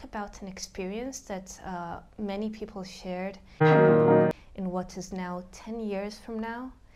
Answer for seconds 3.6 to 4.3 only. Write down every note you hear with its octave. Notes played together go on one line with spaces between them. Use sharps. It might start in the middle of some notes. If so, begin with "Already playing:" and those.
Already playing: D#3
F#3 A#3 D#4
A#2
F#3 A#3 D#4